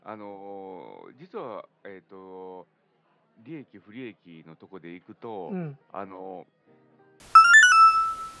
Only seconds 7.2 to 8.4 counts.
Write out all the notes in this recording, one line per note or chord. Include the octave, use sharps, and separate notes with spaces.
E6
F6
A6
F#6
E6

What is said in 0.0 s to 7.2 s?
あの実は、えー、と利益不利益のとこでいくと、うん。あの